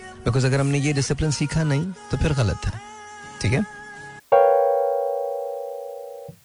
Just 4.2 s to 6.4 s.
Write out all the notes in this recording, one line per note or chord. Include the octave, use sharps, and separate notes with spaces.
A#4 B4 C#5 F5 G5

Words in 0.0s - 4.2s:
बिकॉज़ अगर हमने ये डिसिप्लिन सीखा नहीं तो फिर गलत है। ठीक है?